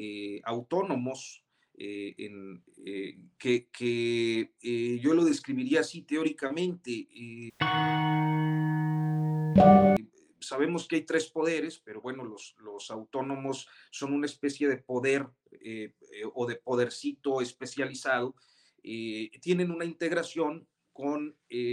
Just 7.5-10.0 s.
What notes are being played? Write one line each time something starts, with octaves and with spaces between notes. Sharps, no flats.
D#3 F#5 C#6
G3 D5 F#5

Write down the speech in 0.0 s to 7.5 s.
autónomos, eh, eh, que, eh, yo lo describiría así teóricamente.